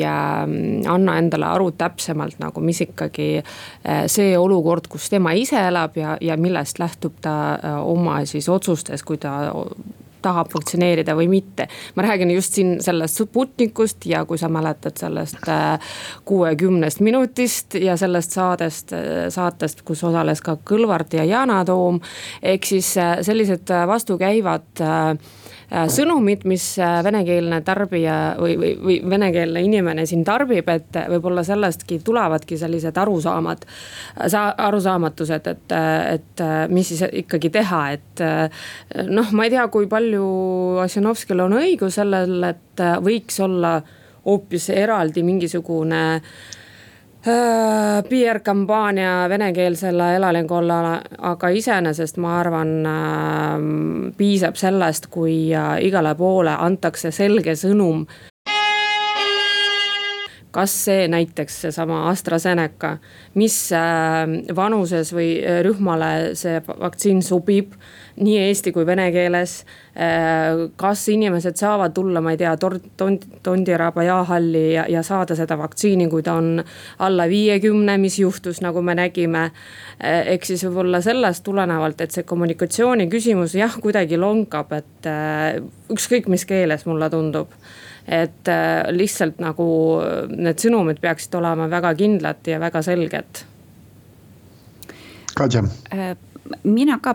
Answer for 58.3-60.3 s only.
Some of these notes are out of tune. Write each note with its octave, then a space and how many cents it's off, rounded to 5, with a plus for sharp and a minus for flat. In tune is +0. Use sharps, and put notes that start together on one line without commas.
G#4 +10
G#4 -40